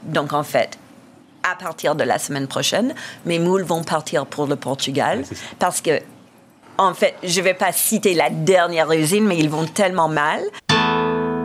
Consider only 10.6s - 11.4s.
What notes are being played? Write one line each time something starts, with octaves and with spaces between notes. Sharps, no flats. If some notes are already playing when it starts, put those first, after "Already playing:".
E2 A3 B3 A5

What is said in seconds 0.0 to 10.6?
Donc, en fait, à partir de la semaine prochaine, mes moules vont partir pour le Portugal Ouais, parce que en fait, je ne vais pas citer la dernière usine, mais ils vont tellement mal